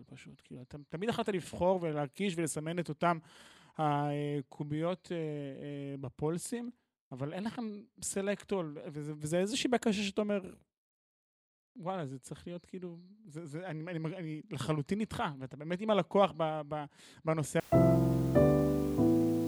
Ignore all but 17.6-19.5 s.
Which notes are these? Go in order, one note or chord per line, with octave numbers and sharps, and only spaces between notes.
C2 C3 F3 E5
D2 D3 G3 B3 D5
A2 E3 B3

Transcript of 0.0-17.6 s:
פשוט? כאילו, אתם תמיד יכולת לבחור ולהקיש ולסמן את אותם הקוביות אה, אה, בפולסים, אבל אין לכם Select All, וזה, וזה איזושהי בקשה שאתה אומר, וואלה, זה צריך להיות כאילו, זה, זה, אני, אני, אני לחלוטין איתך, ואתה באמת עם הלקוח ב, ב, בנושא